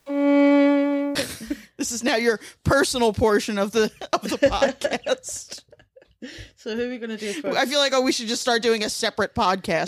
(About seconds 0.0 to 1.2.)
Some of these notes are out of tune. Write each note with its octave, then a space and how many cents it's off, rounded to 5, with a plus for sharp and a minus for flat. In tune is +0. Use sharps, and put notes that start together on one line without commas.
C#4 +40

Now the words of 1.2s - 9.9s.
This is now your personal portion of the of the podcast. so who are we going to do first? I feel like oh we should just start doing a separate podcast.